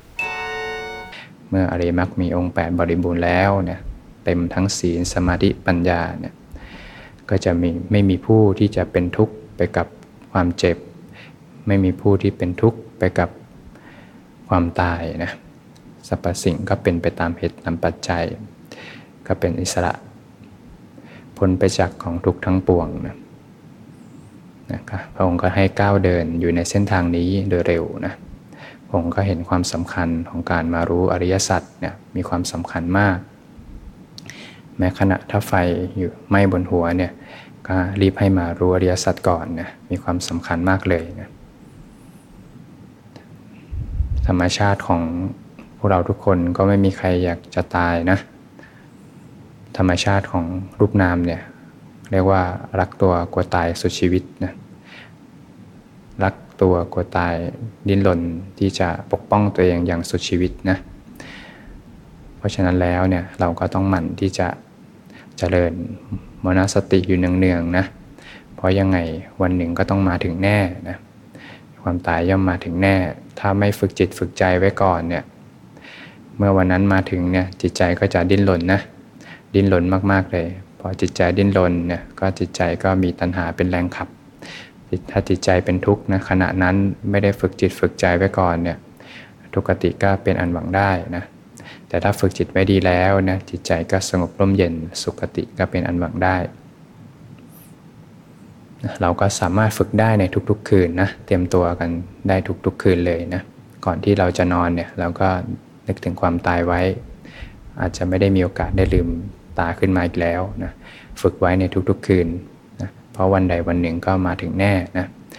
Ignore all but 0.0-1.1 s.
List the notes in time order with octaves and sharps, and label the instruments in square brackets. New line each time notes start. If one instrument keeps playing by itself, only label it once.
[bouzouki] A#2 F#3 A4 [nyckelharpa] F#5 [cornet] A#5 [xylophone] E7